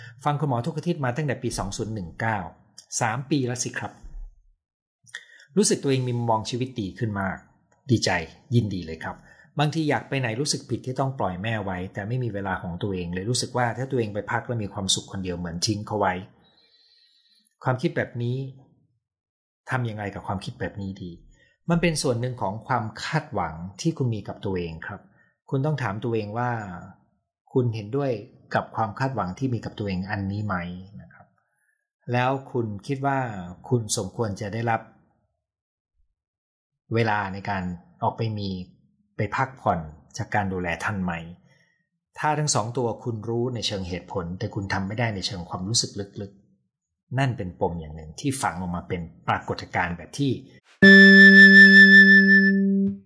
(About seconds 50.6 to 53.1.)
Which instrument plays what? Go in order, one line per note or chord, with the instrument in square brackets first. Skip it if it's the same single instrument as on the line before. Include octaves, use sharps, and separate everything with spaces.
[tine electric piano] G3 [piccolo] A6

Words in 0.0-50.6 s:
ฟังคุณหมอทุกอาทิตย์มาตั้งแต่ปี 2019 3 ปีแล้วสิครับ รู้สึกตัวเองมีมุมมองชีวิตดีขึ้นมากดีใจยินดีเลยครับบางทีอยากไปไหนรู้สึกผิดที่ต้องปล่อยแม่ไว้ แต่ไม่มีเวลาของตัวเองเลยรู้สึกว่าถ้าตัวเองไปพักแล้วมีความสุขคนเดียวเหมือนทิ้งเขาไว้ความคิดแบบนี้ทำยังไงกับความคิดแบบนี้ดีมันเป็นส่วนหนึ่งของความคาดหวังที่คุณมีกับตัวเองครับคุณต้องถามตัวเองว่าคุณเห็นด้วยกับความคาดหวังที่มีกับตัวเองอันนี้ไหมนะครับแล้วคุณคิดว่าคุณสมควรจะได้รับเวลาในการออกไปมีไปพักผ่อนจากการดูแลท่านไหมถ้าทั้งสองตัวคุณรู้ในเชิงเหตุผล แต่คุณทำไม่ได้ในเชิงความรู้สึกลึกๆ นั่นเป็นปมอย่างหนึ่งที่ฝังออกมาเป็นปรากฏการณ์แบบที่